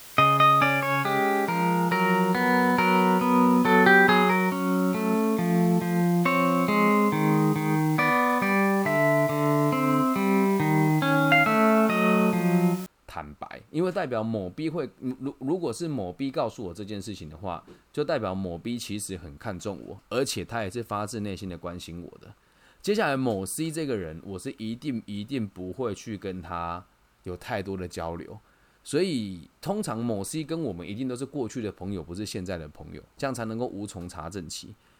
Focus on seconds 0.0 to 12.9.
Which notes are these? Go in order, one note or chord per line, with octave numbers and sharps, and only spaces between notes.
C#3 D#5
D#5
C#4 D5
C#5
G#3 G4
F3 A#4
F#3 A#4
B3
F#3 A#4
B3
F#3 A4
G4
F#3 G#4
A#4
C#4
A3
F3
F3
C4 C#5
G#3
D#3
D#3
B3 D5
G3 D5
D3 E5
D3
C4
G3
D#3
C#4
F5
A3 E5
F#3 D#5
F3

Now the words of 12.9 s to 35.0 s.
坦白，因为代表某 B 会，如如果是某 B 告诉我这件事情的话，就代表某 B 其实很看重我，而且他也是发自内心的关心我的。接下来某 C 这个人，我是一定一定不会去跟他 有太多的交流，所以通常某 C 跟我们一定都是过去的朋友，不是现在的朋友，这样才能够无从查证起。